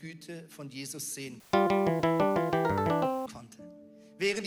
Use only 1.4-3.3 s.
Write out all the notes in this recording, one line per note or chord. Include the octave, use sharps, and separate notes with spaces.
G3 F4
G3
E3
E3 E4
G3 D4
E3 F4
E3 G4
G2 A#4
A4
E3 D4
C4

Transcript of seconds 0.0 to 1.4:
Güte von Jesus sehen